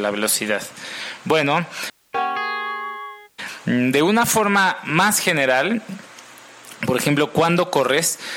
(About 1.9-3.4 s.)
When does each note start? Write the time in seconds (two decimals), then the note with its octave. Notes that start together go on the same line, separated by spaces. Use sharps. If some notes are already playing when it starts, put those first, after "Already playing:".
2.14 A#3 C#4 G4 A#4 F#5 C#6
2.36 G#4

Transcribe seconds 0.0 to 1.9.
la velocidad. Bueno,